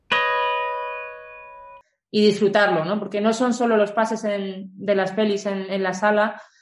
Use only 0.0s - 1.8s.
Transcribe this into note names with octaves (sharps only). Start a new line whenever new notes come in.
B4 C#5 D#5